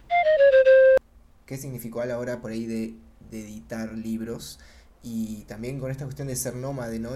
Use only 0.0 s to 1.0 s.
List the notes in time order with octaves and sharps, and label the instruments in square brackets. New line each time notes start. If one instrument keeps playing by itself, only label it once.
[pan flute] F5
D#5
C#5
C5
C5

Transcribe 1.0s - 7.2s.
qué significó a la hora por ahí de, de editar libros y también con esta cuestión de ser nómade, ¿no?